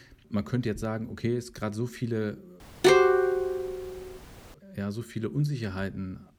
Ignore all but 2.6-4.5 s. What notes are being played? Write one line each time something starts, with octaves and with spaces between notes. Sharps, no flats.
F#4 G4 C5